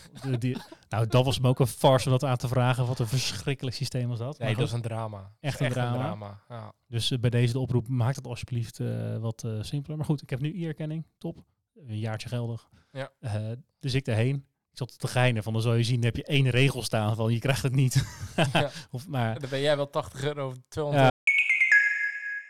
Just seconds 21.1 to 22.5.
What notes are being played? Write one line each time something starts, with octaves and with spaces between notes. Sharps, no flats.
C#7
D#7
C7
C7
G#6